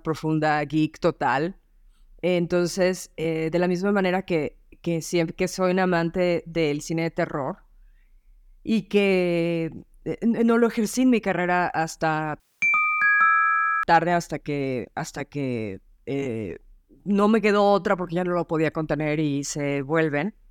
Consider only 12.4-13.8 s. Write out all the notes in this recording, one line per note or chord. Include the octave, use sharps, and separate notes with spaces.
D7
D#6
G#6
E6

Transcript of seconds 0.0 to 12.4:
profunda geek total. Entonces, eh, de la misma manera que, que siempre que soy un amante del cine de terror y que eh, no lo ejercí en mi carrera hasta